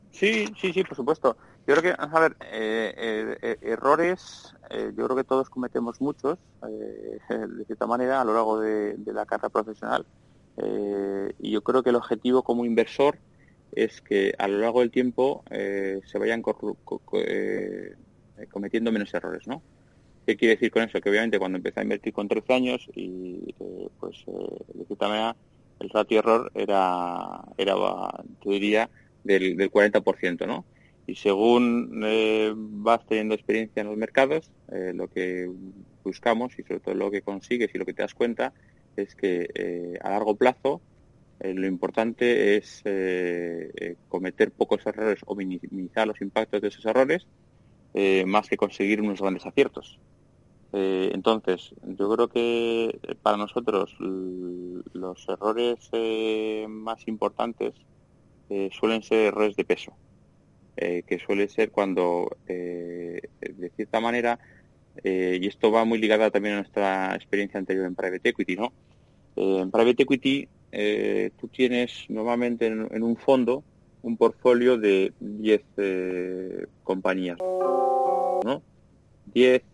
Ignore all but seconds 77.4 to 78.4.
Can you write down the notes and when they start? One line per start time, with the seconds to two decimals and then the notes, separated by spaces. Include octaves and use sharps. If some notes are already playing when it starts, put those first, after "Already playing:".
Already playing: F#3
77.61 C4 G4
78.06 F#3